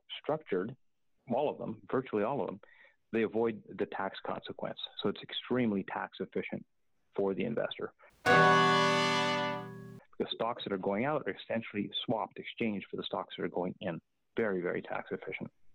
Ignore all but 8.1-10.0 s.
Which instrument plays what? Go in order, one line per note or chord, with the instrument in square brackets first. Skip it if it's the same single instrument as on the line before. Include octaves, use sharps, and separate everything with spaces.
[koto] B2 E3 G3 [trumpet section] B3 D4 [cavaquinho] C#5 F#5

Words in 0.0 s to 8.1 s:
structured, all of them, virtually all of them, they avoid the tax consequence. So it's extremely tax efficient for the investor